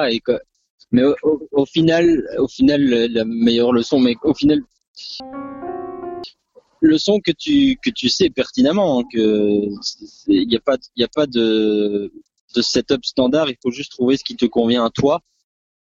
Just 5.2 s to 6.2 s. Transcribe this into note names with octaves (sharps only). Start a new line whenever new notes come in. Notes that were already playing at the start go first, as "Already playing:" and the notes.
Already playing: C4
C#4
F4
F#4
F4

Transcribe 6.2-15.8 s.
leçon que tu que tu sais pertinemment hein, que il n'y a pas il a pas de de setup standard, il faut juste trouver ce qui te convient à toi.